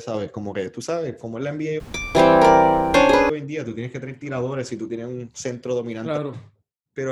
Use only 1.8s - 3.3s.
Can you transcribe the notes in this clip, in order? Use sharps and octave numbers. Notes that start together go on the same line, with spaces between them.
D6
E3 G3 C4 G4
A#4 D5
C#4 D4 C5
G#4 B4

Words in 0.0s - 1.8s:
saber, como que tú sabes, como es la NBA